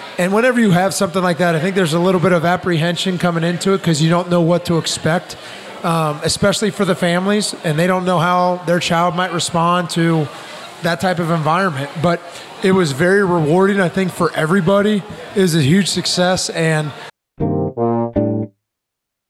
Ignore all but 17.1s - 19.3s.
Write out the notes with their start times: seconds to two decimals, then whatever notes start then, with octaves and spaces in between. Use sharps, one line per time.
17.40 G2 C3 D#3 A#3
17.77 A#2
18.16 A2 G3 D4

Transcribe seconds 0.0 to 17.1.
And whenever you have something like that, I think there's a little bit of apprehension coming into it because you don't know what to expect, um, especially for the families, and they don't know how their child might respond to that type of environment. But it was very rewarding, I think, for everybody. It was a huge success, and